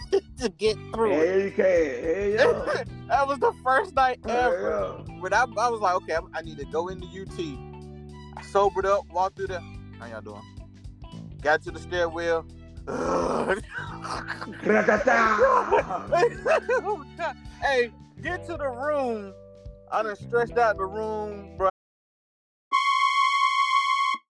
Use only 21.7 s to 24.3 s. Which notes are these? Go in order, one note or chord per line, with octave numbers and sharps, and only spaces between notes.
C6 C#6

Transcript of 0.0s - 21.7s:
to get through it. You can. Hell yeah. that was the first night ever. Hell yeah. When I, I was like, okay, I need to go into UT. Sobered up, walked through the. How y'all doing? Got to the stairwell. Hey, get to the room. I done stretched out the room, bro.